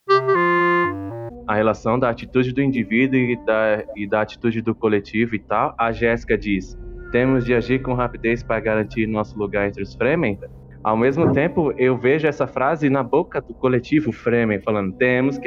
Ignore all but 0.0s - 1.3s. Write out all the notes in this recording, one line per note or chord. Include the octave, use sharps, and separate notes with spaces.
C3 G4
G4
F3 F4
F3
G2
A#2